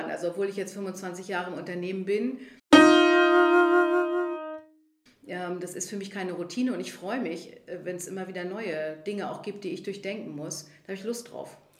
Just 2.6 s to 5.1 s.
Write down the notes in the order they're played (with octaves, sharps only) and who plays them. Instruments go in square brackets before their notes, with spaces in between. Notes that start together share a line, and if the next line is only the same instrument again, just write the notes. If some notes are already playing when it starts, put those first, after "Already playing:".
[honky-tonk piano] D#4 [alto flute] F4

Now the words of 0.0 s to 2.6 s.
Also obwohl ich jetzt 25 Jahre im Unternehmen bin,